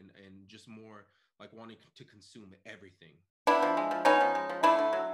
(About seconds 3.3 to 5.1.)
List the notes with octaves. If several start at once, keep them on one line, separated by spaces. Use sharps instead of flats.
B3 D4 E4
F3
G#3
F3
B3 C#4 D#4
F3
G#3
F3
A3 D4 E4
D3
F#3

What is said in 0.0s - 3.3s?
And and just more like wanting to consume everything.